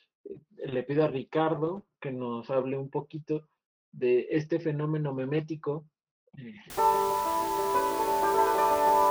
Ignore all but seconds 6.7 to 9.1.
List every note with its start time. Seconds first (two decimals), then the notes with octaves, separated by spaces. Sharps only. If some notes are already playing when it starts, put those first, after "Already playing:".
6.77 G3 A4
6.94 G3
7.10 G3
7.25 E4
7.42 E4
7.58 G3
7.74 C#4 B4
7.91 E4
7.98 A4
8.07 G3
8.22 E4 G4
8.34 E4 A4
8.46 B4
8.54 G3 D5
8.70 D4
8.87 G3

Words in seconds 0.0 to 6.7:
eh, le pido a Ricardo que nos hable un poquito de este fenómeno memético eh,